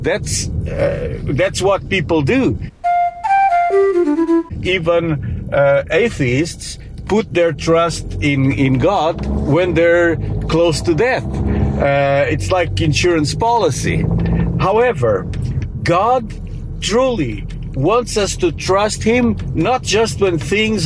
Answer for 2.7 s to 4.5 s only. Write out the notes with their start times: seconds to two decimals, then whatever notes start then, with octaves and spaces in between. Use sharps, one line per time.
2.84 F5
3.24 A5
3.28 G5
3.50 F5
3.72 G4
3.94 F4
4.05 D4
4.17 E4
4.27 E4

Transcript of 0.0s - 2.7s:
That's that's what people do.